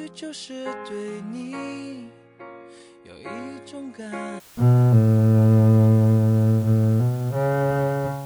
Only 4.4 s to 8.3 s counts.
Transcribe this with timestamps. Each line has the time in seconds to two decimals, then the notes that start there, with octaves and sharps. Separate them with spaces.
4.59 B2
4.92 A2
6.64 A2
7.00 B2
7.34 C#3